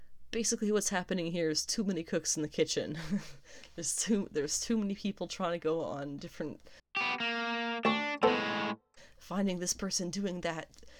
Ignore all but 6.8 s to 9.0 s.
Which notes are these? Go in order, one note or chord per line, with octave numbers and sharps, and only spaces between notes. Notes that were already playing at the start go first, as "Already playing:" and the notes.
B3 G4
A#3
D2 D4 C#6
A2 G#3 B3 A4 C5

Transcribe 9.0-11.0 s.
finding this person doing that